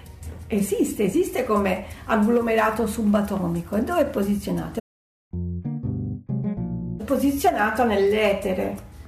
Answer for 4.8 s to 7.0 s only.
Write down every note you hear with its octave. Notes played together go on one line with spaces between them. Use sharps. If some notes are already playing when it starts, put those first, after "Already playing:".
F2
D3 A#3
D2 G2 B2
C3 F#3 G#3
F#3 G#3
B1 A#2 F3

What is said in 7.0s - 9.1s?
È posizionato nell'etere,